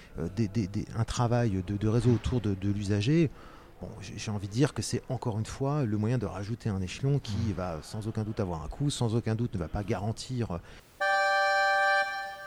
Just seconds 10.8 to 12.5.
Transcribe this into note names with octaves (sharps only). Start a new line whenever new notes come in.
D5 G5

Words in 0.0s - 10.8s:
euh, un travail de, réseau autour de, l'usager j'ai envie de dire que c'est encore une fois le moyen de rajouter un échelon qui va sans aucun doute avoir un coût, sans aucun doute ne va pas garantir